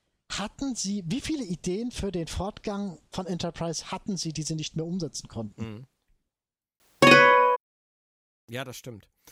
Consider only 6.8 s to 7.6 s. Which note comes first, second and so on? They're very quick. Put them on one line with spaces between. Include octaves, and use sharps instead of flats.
C#5 D#5 B4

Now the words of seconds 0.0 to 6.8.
hatten Sie, wie viele Ideen für den Fortgang von Enterprise hatten Sie, die Sie nicht mehr umsetzen konnten? Mhm.